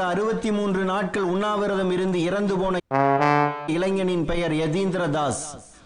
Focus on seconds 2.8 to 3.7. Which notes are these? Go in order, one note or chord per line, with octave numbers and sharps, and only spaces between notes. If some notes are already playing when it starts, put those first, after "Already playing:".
C#3
D3